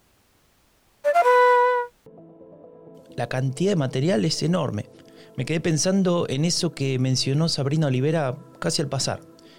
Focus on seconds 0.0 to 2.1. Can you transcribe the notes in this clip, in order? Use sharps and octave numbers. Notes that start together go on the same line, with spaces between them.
D5
F5
B4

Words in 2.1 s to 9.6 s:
La cantidad de material es enorme Me quedé pensando en eso que mencionó Sabrina Olivera casi al pasar.